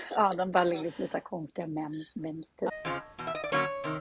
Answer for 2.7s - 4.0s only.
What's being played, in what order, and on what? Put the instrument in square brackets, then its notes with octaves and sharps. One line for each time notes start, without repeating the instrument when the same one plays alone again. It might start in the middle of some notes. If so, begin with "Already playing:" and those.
Already playing: [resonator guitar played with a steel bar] D#5
F2 C#3 F3
E2 B2
E5
D#5
D5
D3 F#3 A#3 C#4 C#5
C3 D#3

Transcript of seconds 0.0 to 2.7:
ja, de bara lägger upp lite konstiga memes, memes typ.